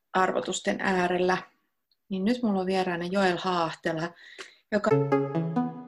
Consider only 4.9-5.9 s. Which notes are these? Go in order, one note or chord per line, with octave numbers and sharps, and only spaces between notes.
C#3 A4
C#4 G#4
E3
B3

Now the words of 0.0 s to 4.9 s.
arvotusten äärellä, niin nyt mulla on vieraana Joel Haahtela, joka